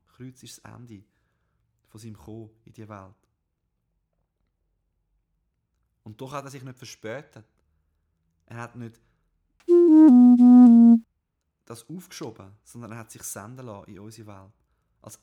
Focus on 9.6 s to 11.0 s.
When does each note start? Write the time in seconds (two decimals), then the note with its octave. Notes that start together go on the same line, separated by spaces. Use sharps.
9.69 F4
9.88 D#4
10.09 B3
10.38 B3
10.67 A#3